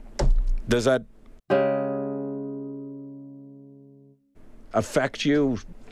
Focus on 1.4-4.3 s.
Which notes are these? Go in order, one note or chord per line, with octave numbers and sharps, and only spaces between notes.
C#3 G#3 G4